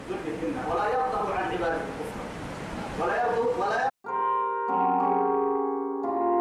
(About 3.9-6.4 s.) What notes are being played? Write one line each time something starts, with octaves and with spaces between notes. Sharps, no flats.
G4 A#4 C5
F#3 C4 C#4 F#4
G4 G#4 C#5
A#2 F4 B5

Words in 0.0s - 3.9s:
ذل ولا يرضى عن عباده الكفر. ولا يرضى ولا